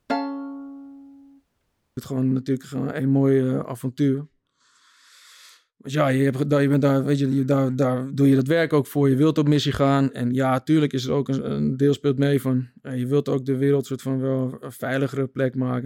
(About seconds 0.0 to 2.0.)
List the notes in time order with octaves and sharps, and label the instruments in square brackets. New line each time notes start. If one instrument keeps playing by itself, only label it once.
[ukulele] C#4 [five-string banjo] A4 F5 A5